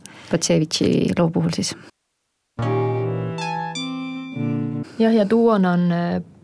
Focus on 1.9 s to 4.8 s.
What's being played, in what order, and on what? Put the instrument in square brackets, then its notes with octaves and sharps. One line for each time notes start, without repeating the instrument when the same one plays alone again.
[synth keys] A#2 C#4 [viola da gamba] D#3 D#4 G4
[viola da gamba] E3
[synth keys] G#5 A5
[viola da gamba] C4 [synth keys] D6
[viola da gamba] A#2 D3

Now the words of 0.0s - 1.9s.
Patsevitši loo puhul siis.